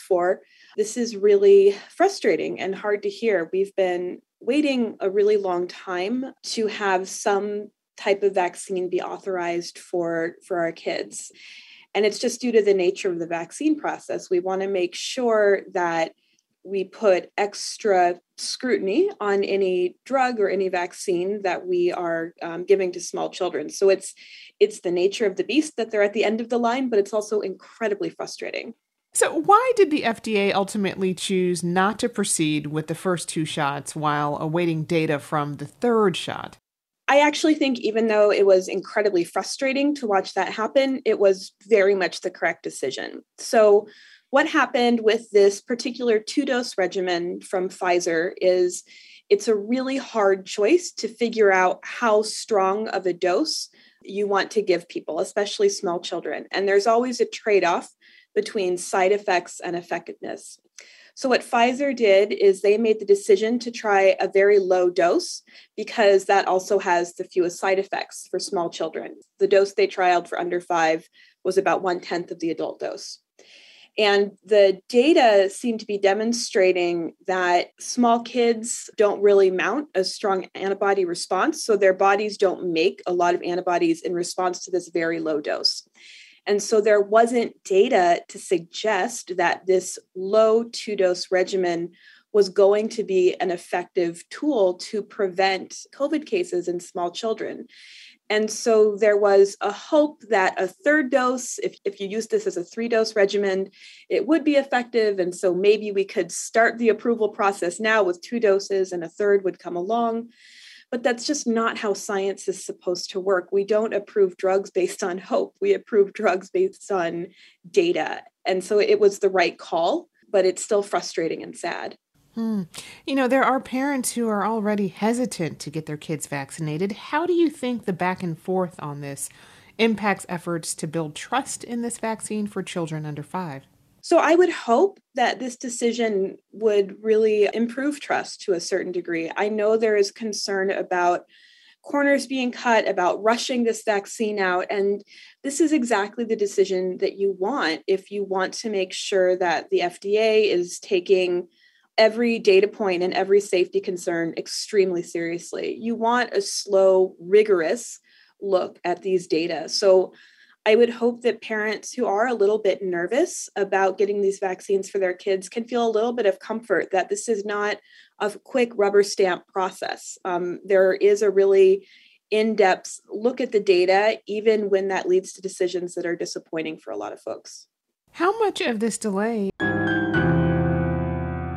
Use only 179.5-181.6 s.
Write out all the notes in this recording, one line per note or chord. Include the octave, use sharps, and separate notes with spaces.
G#2 E3 G3 G#6
G6
E2 C3 F3 F#6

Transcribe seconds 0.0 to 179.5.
four, this is really frustrating and hard to hear. We've been waiting a really long time to have some type of vaccine be authorized for, for our kids. And it's just due to the nature of the vaccine process. We want to make sure that we put extra scrutiny on any drug or any vaccine that we are um, giving to small children. So it's it's the nature of the beast that they're at the end of the line, but it's also incredibly frustrating. So, why did the FDA ultimately choose not to proceed with the first two shots while awaiting data from the third shot? I actually think, even though it was incredibly frustrating to watch that happen, it was very much the correct decision. So, what happened with this particular two dose regimen from Pfizer is it's a really hard choice to figure out how strong of a dose you want to give people, especially small children. And there's always a trade off between side effects and effectiveness. So, what Pfizer did is they made the decision to try a very low dose because that also has the fewest side effects for small children. The dose they trialed for under five was about one tenth of the adult dose. And the data seem to be demonstrating that small kids don't really mount a strong antibody response. So their bodies don't make a lot of antibodies in response to this very low dose. And so there wasn't data to suggest that this low two dose regimen was going to be an effective tool to prevent COVID cases in small children. And so there was a hope that a third dose, if, if you use this as a three dose regimen, it would be effective. And so maybe we could start the approval process now with two doses and a third would come along. But that's just not how science is supposed to work. We don't approve drugs based on hope, we approve drugs based on data. And so it was the right call, but it's still frustrating and sad. Hmm. You know, there are parents who are already hesitant to get their kids vaccinated. How do you think the back and forth on this impacts efforts to build trust in this vaccine for children under five? So I would hope that this decision would really improve trust to a certain degree. I know there is concern about corners being cut, about rushing this vaccine out. And this is exactly the decision that you want if you want to make sure that the FDA is taking every data point and every safety concern extremely seriously. You want a slow, rigorous look at these data. So I would hope that parents who are a little bit nervous about getting these vaccines for their kids can feel a little bit of comfort that this is not a quick rubber stamp process. Um, there is a really in depth look at the data, even when that leads to decisions that are disappointing for a lot of folks. How much of this delay